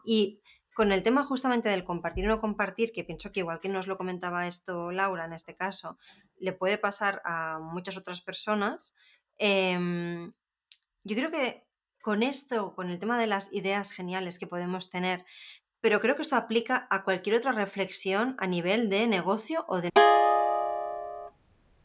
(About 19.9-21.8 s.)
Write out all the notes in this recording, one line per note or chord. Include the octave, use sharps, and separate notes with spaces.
F4 G#4 D5 D#5